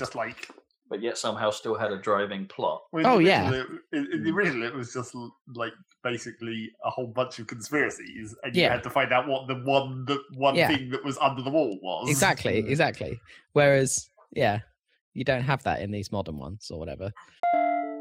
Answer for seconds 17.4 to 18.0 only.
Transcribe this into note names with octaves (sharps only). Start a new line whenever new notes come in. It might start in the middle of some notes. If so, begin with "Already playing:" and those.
F5
D4 E5
A4